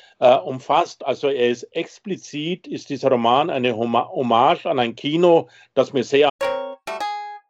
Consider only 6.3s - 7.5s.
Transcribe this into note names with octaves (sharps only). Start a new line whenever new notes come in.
C4 A#4 C#5
G3 A3 F#4
G#4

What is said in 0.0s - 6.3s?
äh, umfasst. Also er ist explizit, ist dieser Roman eine Hommage an ein Kino, das mir sehr